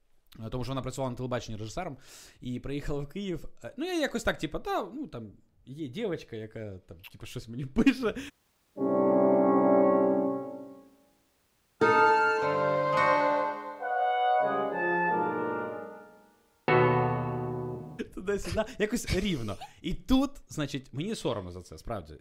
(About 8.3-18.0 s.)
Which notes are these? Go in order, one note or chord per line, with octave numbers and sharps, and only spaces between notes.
A2 C3 G3 C#4 D4
D#4 A4 A5 F6
G2 D3 C5
G#3 D4 F#4
B4 C#5 D#5 F5 F#5
C#2 C#3 G3 G#3
F3 G#4 A5
B1 G#2 G#3 A#3 D4 A#4
D#2 B2 B3 F#4 A4 C#5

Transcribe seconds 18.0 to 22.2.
туди-сюди, якось рівно. І тут, значить, мені соромно за це, справді.